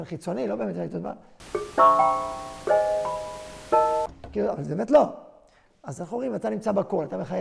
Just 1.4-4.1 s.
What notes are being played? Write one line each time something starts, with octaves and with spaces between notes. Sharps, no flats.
G#4
D4 C5 E5 A#5 C#6 E6
G5 B5
G#4 B4 C5 D#5 G#5
B5
E4 A#4 D#5 A5